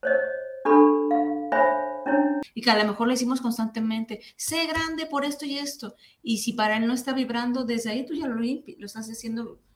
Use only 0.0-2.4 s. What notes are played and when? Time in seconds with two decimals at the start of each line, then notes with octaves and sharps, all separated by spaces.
0.03 C5 C#5 D#5
0.65 D4 G4 A4 B5
1.11 F5
1.52 C5 C#5 E5 G#5 B5
2.06 C#4 D4 E4 C#5